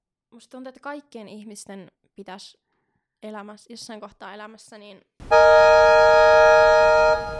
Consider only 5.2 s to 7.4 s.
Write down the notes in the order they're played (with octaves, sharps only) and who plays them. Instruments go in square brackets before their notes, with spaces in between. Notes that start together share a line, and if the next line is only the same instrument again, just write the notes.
[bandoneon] A#4 D#5 G#5